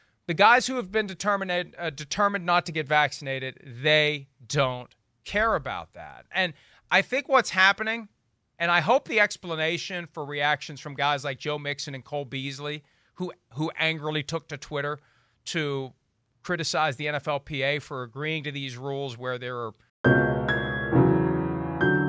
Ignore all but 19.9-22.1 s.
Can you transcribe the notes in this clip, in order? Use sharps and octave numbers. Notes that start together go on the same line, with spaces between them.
C#2 B2 G#3 C#4 G6
G#6
E2 C#3 F#3
D3 F#3 G6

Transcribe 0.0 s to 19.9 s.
the guys who have been determined uh, determined not to get vaccinated, they don't care about that. And I think what's happening, and I hope the explanation for reactions from guys like Joe Mixon and Cole Beasley, who who angrily took to Twitter to criticize the NFLPA for agreeing to these rules where there are